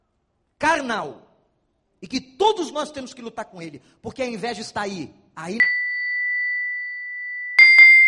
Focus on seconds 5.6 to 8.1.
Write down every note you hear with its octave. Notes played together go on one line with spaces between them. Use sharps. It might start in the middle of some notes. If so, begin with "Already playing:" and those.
Already playing: B6
C7
C7